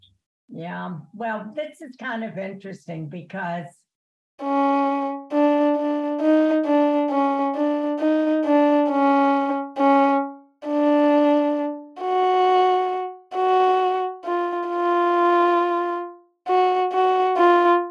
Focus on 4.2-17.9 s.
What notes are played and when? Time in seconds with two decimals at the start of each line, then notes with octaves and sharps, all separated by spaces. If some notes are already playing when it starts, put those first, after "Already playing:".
4.43 C#4
5.32 D4
5.76 D4
6.21 D#4
6.66 D4
7.11 C#4
7.55 D4
8.00 D#4
8.44 D4
8.89 C#4
9.78 C#4
10.68 D4
12.01 F#4
13.35 F#4
14.24 F4
14.69 F4
16.47 F#4
16.92 F#4
17.37 F4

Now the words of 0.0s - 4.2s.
Yeah, well, this is kind of interesting because